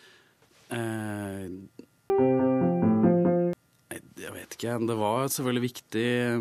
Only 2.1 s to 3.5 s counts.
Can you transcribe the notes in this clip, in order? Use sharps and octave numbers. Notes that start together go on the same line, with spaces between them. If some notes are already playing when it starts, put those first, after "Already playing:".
Already playing: G4
C3
C3
F3
A2
F3
F3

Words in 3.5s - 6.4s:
jeg vet ikke. Det var selvfølgelig viktig,